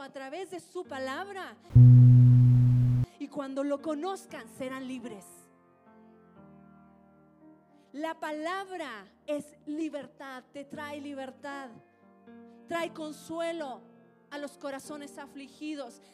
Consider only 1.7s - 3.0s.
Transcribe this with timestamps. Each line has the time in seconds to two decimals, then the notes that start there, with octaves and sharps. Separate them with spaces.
1.75 B2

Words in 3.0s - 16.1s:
Y cuando lo conozcan, serán libres. La palabra es libertad, te trae libertad, trae consuelo a los corazones afligidos.